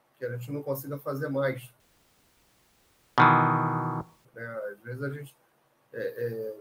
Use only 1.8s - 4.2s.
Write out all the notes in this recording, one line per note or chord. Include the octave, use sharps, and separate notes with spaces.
B2 D#3 E3